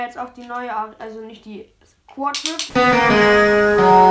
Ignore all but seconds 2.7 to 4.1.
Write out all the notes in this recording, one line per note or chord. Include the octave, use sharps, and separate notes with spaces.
B3
A#3
G#3
F#3